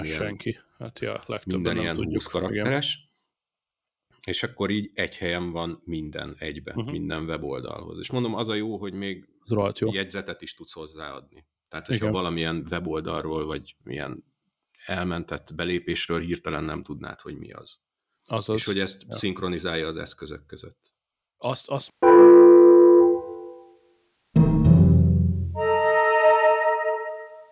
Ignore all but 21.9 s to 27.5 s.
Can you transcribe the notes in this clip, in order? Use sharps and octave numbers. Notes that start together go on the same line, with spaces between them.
F4 A4 B4 G5 B5
D1 D#3 A3
F2 C3 E3 F#3
A4 D#5 A#5